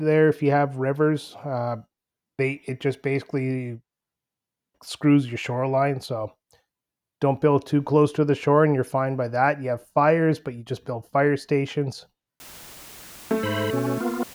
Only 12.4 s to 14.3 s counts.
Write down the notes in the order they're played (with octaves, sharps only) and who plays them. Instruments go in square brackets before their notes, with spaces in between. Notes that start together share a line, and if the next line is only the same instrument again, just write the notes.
[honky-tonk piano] A3
[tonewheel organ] G#2 C5 B5
B2 C#4
A#3 B3 F4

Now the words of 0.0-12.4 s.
There, if you have rivers, uh, they it just basically screws your shoreline. So don't build too close to the shore, and you're fine by that. You have fires, but you just build fire stations.